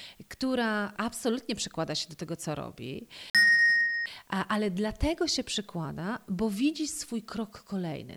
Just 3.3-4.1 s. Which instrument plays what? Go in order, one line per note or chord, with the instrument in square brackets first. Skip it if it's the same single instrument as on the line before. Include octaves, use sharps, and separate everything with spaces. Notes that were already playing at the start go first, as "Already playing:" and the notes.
[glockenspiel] A#6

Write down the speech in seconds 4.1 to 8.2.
ale dlatego się przykłada, bo widzi swój krok kolejny.